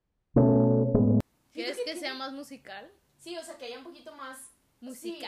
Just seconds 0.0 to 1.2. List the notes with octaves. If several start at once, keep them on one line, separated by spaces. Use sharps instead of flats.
B2 A3 C#4
A2 G#3 B3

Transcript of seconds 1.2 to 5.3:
¿Quieres que sea más musical? Sí, o sea, que haya un poquito más... Música.